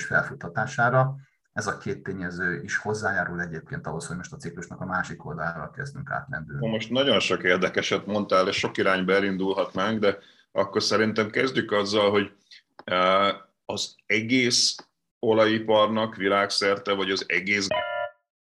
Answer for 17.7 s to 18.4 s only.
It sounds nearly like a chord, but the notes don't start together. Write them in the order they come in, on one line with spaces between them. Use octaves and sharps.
D#5 B5 F5 D5 F6